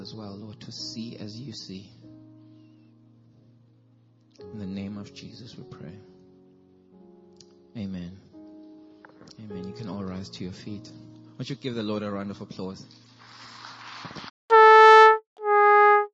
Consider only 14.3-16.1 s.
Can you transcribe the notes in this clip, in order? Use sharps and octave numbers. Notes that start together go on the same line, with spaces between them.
A4
G#4